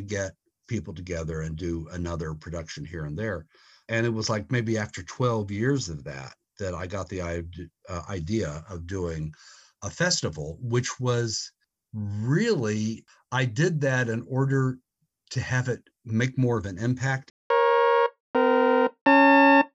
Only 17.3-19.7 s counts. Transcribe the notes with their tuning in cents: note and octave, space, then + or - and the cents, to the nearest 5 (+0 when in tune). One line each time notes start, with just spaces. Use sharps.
A#4 +20 C#5 -20
C4 -40 A#4 +0
C#4 +0 A5 +40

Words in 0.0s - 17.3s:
get people together and do another production here and there. And it was like maybe after 12 years of that, that I got the uh, idea of doing a festival, which was really, I did that in order to have it make more of an impact